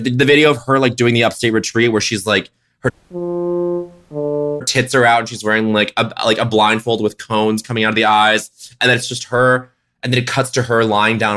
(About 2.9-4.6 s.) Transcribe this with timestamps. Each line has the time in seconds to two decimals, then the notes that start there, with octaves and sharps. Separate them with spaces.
3.12 F3
4.12 D3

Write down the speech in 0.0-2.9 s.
the, the video of her like doing the upstate retreat where she's like her